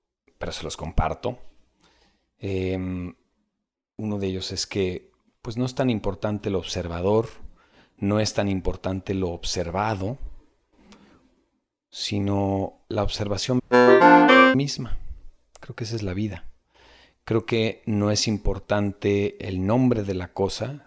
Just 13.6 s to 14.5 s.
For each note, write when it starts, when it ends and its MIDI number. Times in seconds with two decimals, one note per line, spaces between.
13.72 13.92 47
13.86 13.96 63
13.86 13.96 65
13.86 13.96 67
14.00 14.22 53
14.00 14.27 58
14.00 14.27 59
14.00 14.27 62
14.28 14.43 46
14.28 14.50 60
14.28 14.43 73
14.28 14.43 86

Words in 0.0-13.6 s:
pero se los comparto. Em, uno de ellos es que pues no es tan importante lo observador, no es tan importante lo observado, sino la observación